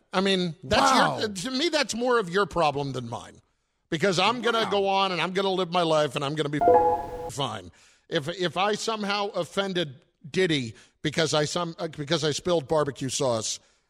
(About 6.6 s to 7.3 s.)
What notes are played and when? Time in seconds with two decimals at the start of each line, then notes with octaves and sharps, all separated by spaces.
6.61 F5
6.68 B4
6.74 G#5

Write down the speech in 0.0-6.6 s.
I mean, that's Wow. your, to me, that's more of your problem than mine, because I'm gonna go on and I'm gonna live my life and I'm gonna be